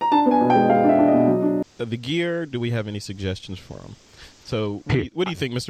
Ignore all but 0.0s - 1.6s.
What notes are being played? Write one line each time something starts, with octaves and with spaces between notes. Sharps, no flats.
A#5
D4 A5
B3
G#5
B2
G5
G#3
G#3 F5
D4 E5
D4
D#5
B2
F#3
D4